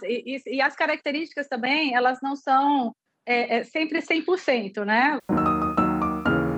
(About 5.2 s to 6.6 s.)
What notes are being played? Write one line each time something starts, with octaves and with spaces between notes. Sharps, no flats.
D#2 D#3 F#3
E6
D#6
D#6
D#2 D#3 F#3 E6
D6
D#2 C#3 E3 F6